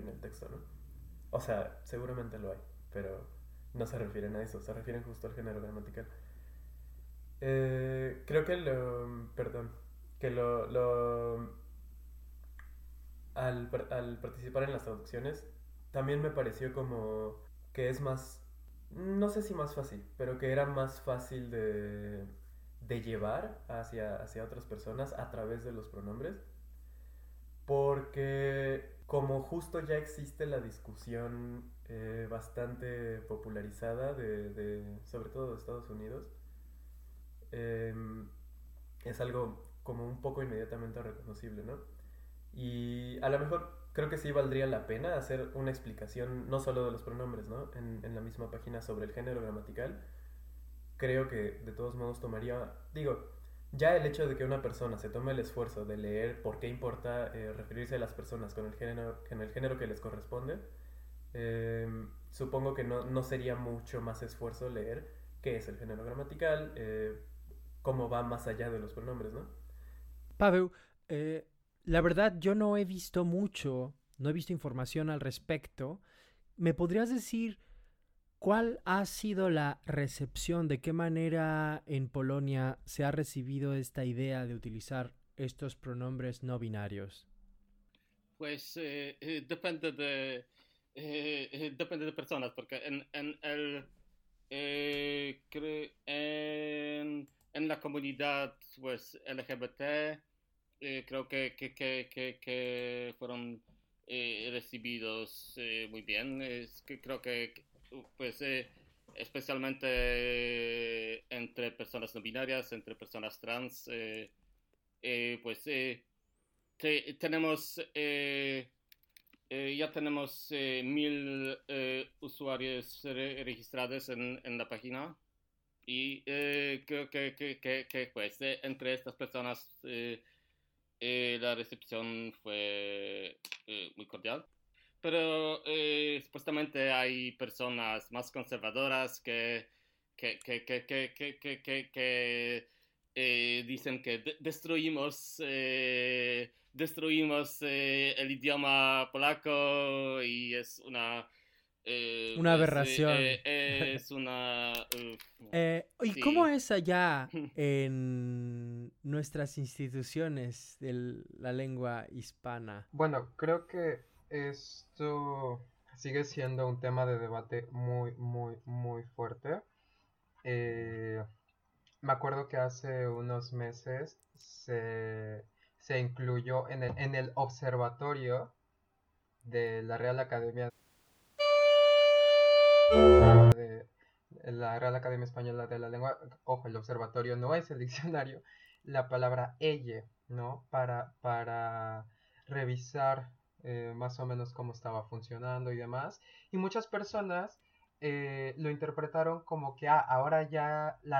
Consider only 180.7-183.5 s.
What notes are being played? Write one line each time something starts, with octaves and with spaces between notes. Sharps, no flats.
D5
D2 A4
A#2